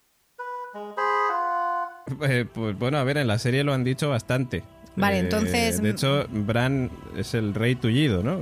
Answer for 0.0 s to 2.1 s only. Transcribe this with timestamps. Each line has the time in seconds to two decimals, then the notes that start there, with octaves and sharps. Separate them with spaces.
0.39 B4
0.74 G#3
0.97 G#4 C5 B5
1.29 F4 F#5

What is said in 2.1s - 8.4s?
Eh, pues bueno, a ver, en la serie lo han dicho bastante. Vale, Eh, entonces- De hecho, Bran es el rey tullido, ¿no?